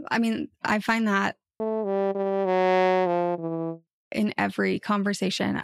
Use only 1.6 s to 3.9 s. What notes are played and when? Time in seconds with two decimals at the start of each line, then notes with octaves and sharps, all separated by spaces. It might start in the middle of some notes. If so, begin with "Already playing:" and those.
Already playing: A3
1.84 G3
2.15 G3
2.46 F#3
3.07 F3
3.38 E3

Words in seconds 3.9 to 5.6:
in every conversation.